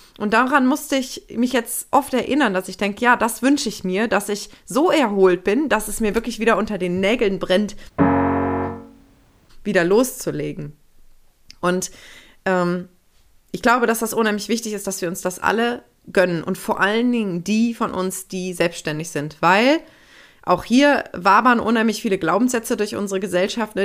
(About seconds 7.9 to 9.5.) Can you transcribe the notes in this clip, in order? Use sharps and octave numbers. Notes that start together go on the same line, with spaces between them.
F#1 F#2 C#3 F#3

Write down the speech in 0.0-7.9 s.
Und daran musste ich mich jetzt oft erinnern, dass ich denke, ja, das wünsche ich mir, dass ich so erholt bin, dass es mir wirklich wieder unter den Nägeln brennt,